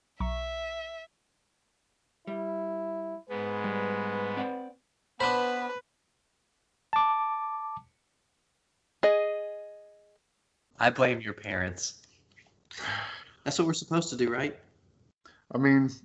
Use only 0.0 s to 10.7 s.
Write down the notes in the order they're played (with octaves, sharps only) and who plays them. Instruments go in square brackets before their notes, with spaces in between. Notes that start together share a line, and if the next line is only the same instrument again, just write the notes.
[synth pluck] B1 A#5 C#6 [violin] E5
[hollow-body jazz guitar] G3 [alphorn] E4
[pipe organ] G#2 G#3 B3 [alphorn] B4
[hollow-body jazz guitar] G3
C4 D5 F#5
[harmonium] B3 [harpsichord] D4 C5 [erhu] B4 [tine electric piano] B5
[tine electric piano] A5 D6
[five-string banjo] G#4 D#5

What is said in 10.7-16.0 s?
I blame your parents. That's what we're supposed to do, right? I mean,